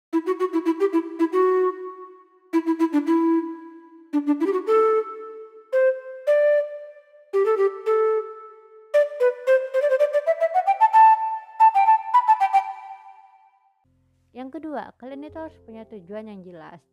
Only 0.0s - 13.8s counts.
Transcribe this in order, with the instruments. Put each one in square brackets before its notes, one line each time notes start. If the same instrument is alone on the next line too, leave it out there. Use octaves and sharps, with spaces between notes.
[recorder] E4
F#4
F#4
E4
E4
G4
E4
E4
F#4
E4
E4
E4
D4
E4
D4
D4
E4
G4
F#4
A4
C5
D5
G4
A4
G4
A4
D5
B4
C5
C5
D5
C5
D5
D5
E5
E5
F#5
G5
A5
A5
A5
G5
A5
B5
A5
G5
G5